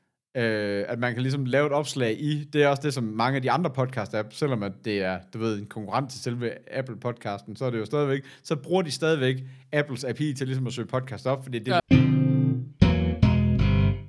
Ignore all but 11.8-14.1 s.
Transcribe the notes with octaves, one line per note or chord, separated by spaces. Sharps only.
B2 D3 F3 C4
E2 E3 F#3 A#3
E2 B2 G#3
G1 C3